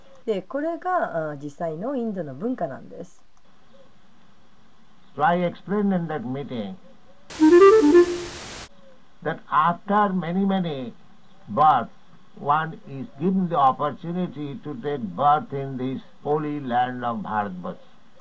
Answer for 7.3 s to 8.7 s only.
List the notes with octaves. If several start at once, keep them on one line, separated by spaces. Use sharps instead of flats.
D#4
F4
G4
A4
D4
F4